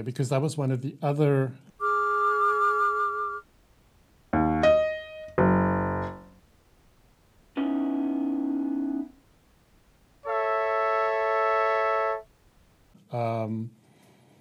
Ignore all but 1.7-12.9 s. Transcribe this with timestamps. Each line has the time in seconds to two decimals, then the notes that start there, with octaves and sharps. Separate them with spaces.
1.80 G#4 D6 F6
4.33 D#2
4.63 D#5
5.38 F#1
7.57 B3 C#4 D#4 E4
10.26 A4 C#5 E5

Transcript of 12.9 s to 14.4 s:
Um,